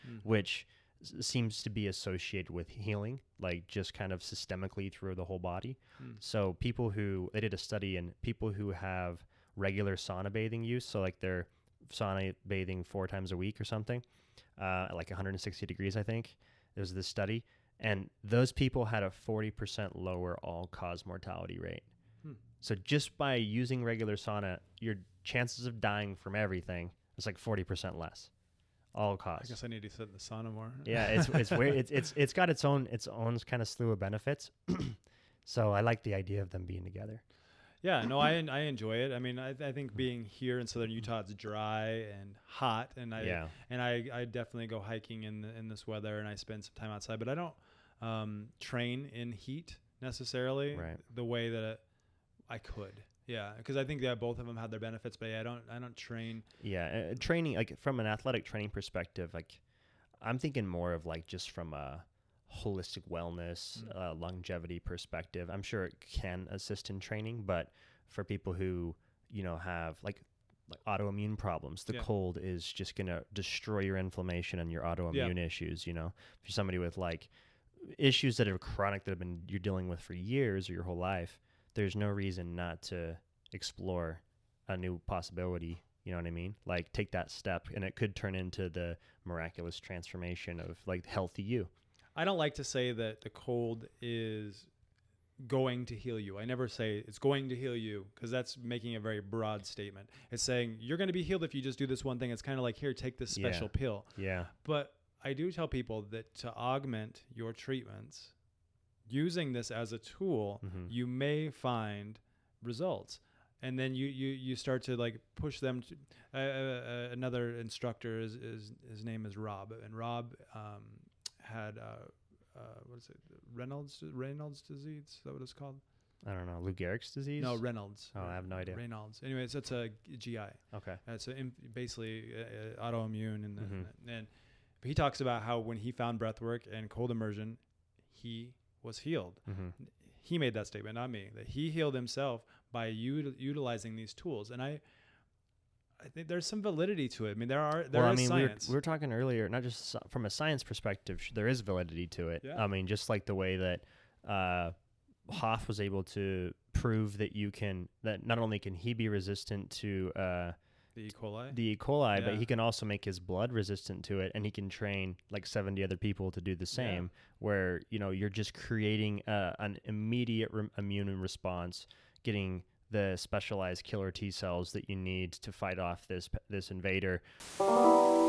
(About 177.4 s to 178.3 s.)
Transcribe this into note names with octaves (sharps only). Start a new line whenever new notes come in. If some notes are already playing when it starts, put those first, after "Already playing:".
G3
A#3
B3
E4